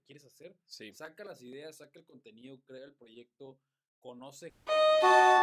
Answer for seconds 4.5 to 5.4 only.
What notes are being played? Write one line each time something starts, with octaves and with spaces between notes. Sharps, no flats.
D#5
F#4 A5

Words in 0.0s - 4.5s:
quieres hacer. Sí, Saca las ideas, saca el contenido, crea el proyecto, conoce